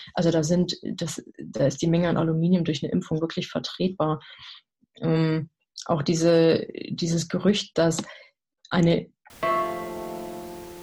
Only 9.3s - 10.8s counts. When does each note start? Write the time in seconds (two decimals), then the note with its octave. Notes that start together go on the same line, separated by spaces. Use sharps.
9.43 D#2 F3 A3 E5 C#6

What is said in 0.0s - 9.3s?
Also da sind, das, da ist die Menge an Aluminium durch eine Impfung wirklich vertretbar. Ähm, auch diese, dieses Gerücht, dass eine